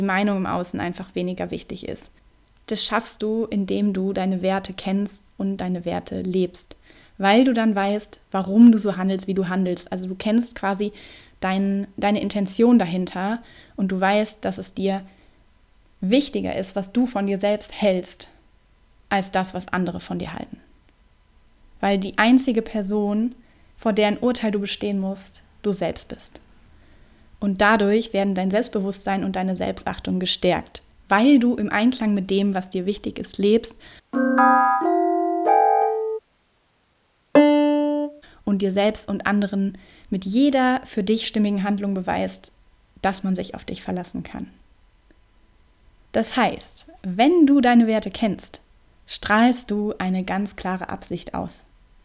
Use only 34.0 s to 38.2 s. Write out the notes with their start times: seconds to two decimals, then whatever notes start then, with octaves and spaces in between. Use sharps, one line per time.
34.13 B3 C#4 C5 G6
34.38 G5 B5 D#6 F6 G#6
34.81 E4 F#4 F5
35.45 A4 B4 D#5 F5 G5 G#5
35.82 A4
37.35 D4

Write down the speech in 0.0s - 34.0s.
Meinung im Außen einfach weniger wichtig ist. Das schaffst du, indem du deine Werte kennst und deine Werte lebst, weil du dann weißt, warum du so handelst, wie du handelst. Also du kennst quasi dein, deine Intention dahinter und du weißt, dass es dir wichtiger ist, was du von dir selbst hältst, als das, was andere von dir halten. Weil die einzige Person, vor deren Urteil du bestehen musst, du selbst bist. Und dadurch werden dein Selbstbewusstsein und deine Selbstachtung gestärkt, weil du im Einklang mit dem, was dir wichtig ist, lebst